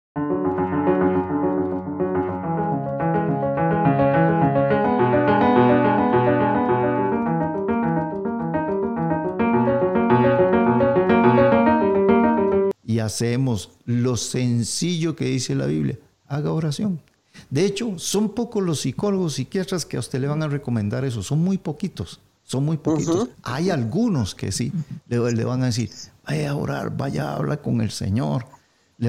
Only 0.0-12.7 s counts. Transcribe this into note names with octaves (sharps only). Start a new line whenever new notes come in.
D3
F#3
F#2
F#2
D3
F#3
F#2
F#2
D3
F#3
F#2
F#2
D3
F#3
F#2
F#2
E3
G#3
C#3
C#4
E3
G#3
C#3
C#4
E3
G#3
C#3
C#4
E3
G#3
C#3
C#4
G#3
B3
B2
D4
G#3
B3
B2
D4
G#3
B3
B2
D4
G#3
B3
B2
D4
G3
A#3
E3
D#4
G3
A#3
E3
D#4
G3
A#3
E3
D#4
G3
A#3
E3
D#4
F#3
A#3
B2
C#4
F#3
A#3
B2
C#4
F#3
A#3
B2
C#4
F#3
A#3
B2
C#4
A#3
D#4
G3
G3
A#3
D#4
G3
G3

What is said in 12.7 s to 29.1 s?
y hacemos lo sencillo que dice la Biblia, haga oración. De hecho, son pocos los psicólogos, psiquiatras que a usted le van a recomendar eso, son muy poquitos, son muy poquitos. Hay algunos que sí, le, le van a decir, vaya a orar, vaya a hablar con el Señor, le